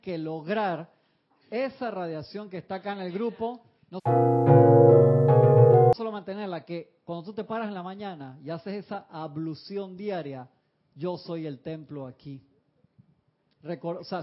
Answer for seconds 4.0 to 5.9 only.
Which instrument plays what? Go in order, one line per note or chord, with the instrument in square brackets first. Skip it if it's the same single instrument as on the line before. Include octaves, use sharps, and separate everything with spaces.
[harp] B2 [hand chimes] C#4 F4 A#4 F5 G#5
[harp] A#2 C#3 [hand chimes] C#4 F4 B4 F5 G#5
[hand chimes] B3 F#4 A#4 D#5
[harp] B2 [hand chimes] G#4 D#5 G#5
[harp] A#2
B2
[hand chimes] F#4 B4 F#5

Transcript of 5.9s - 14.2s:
solo mantenerla, que cuando tú te paras en la mañana y haces esa ablución diaria, yo soy el templo aquí. o sea,